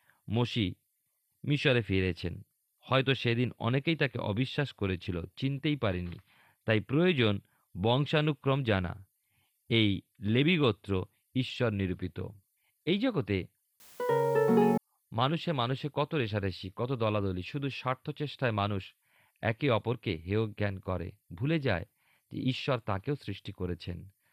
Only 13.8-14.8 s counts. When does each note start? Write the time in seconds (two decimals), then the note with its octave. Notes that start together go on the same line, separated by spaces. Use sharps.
14.00 B4
14.09 C#3 A#4
14.35 A4
14.48 F#3 A#3
14.57 G#4 A4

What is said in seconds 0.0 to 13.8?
মসি মিশরে ফিরেছেন। হয়তো সেদিন অনেকেই তাকে অবিশ্বাস করেছিল, চিনতেই পারেনি তাই প্রয়োজন বংশানুক্রম জানা। এই লেবিগোত্র ঈশ্বর নিরূপিত। এই জগতে